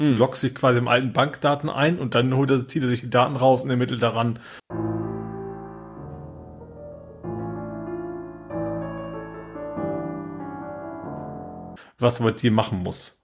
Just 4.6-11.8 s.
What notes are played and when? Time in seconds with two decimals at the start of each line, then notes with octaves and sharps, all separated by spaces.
4.70 A1 A2 E3 F4
5.02 G4
5.33 G4
5.97 E1 D2 D3
6.60 A#4
6.76 D5
6.92 C#5
7.07 A4
7.24 A1 A2 E3 F4
7.39 C#4
7.55 D4
7.70 E4
7.86 F4
8.50 A1 A2 E3 D5
8.66 D5
8.82 C#5
8.98 C#5
9.13 A4
9.34 A4
9.55 D4
9.76 G1 G2 E3 D4
10.40 C#4
10.61 D4
10.81 E4
11.02 F1 F2 D3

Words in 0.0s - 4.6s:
Mhm. Du loggst dich quasi im alten Bankdaten ein und dann holt er, zieht er sich die Daten raus und ermittelt daran,